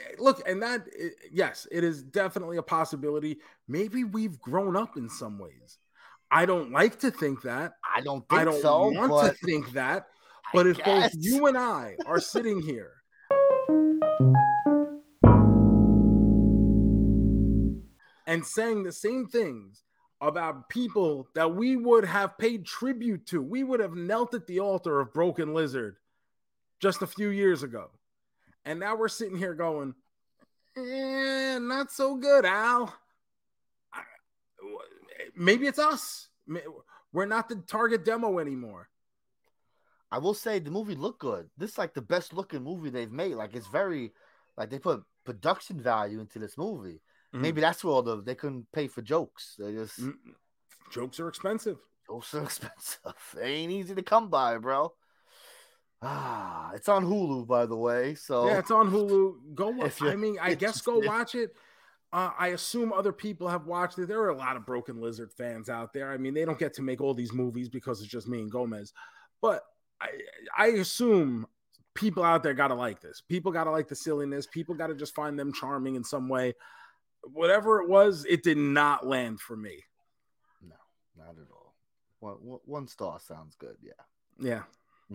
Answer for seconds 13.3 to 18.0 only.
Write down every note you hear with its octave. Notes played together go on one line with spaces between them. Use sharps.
C#5
C5
D#4
D#5
C3
G#5
D4
A1 G#2 A#3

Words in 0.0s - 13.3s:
look, and that i- yes, it is definitely a possibility. Maybe we've grown up in some ways. I don't like to think that. I don't think I don't so. want but to think that. I But if both you and I are sitting here